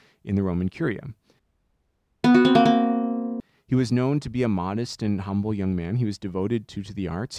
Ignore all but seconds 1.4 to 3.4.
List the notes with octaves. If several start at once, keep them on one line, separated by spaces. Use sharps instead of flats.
B3
F#4
C4
A#3
A#3